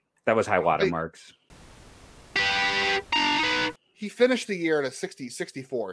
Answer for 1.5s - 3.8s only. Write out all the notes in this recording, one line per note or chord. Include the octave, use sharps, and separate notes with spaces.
G4 B4
D4 A#5
D#4 B4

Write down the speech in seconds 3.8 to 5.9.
He finished the year at a 60, 64.